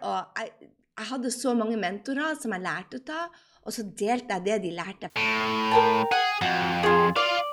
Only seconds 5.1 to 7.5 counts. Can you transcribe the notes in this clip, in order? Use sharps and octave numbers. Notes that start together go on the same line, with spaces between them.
A2
A#4 G5 A5
G#4 F#5
F2 F#4
F4 G#4
F4 D5 F5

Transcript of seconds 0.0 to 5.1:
Og jeg, jeg hadde så mange mentorer som jeg lærte av. Og så delte jeg det de lærte.